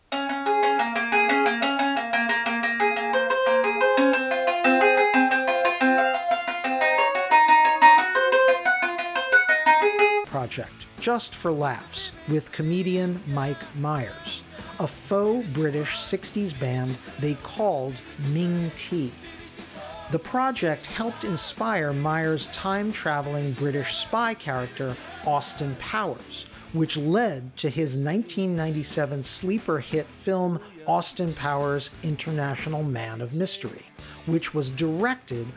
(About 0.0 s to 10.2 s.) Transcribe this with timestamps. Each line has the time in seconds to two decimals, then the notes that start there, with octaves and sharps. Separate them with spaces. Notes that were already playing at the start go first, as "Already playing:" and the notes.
0.12 C#4
0.29 C#4
0.46 G#4
0.63 C#4
0.79 A#3
0.96 A#3
1.12 G#4
1.29 C#4
1.46 A#3
1.62 C#4
1.79 C#4
1.97 A#3
2.13 A#3
2.29 A#3
2.46 A#3
2.63 A#3
2.80 G#4
2.96 A#3
3.13 C5
3.30 C5
3.46 A#3
3.64 G#4
3.81 C5
3.97 C#4
4.13 C4
4.31 F4
4.47 F4
4.64 C4
4.81 G#4
4.97 G#4
5.14 C4
5.31 C4
5.48 F4
5.65 F4
5.81 C4
5.98 F5
6.14 F4
6.31 F5
6.48 F4
6.64 C4
6.81 D#4
6.98 C#5
7.15 F#4
7.31 D#4
7.48 D#4
7.65 C#5
7.82 D#4
7.98 F#4
8.15 C5
8.32 C5
8.48 F4
8.65 F#5
8.82 F4
8.98 F4
9.15 C5
9.32 F#5
9.49 D#4
9.66 D#4
9.82 G#4
9.99 G#4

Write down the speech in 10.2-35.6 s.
project just for laughs with comedian Mike Myers a faux British 60s band they called Ming Tea. The project helped inspire Myers' time traveling British spy character, Austin Powers, which led to his 1997 sleeper hit film Austin Powers International Man of Mystery, which was directed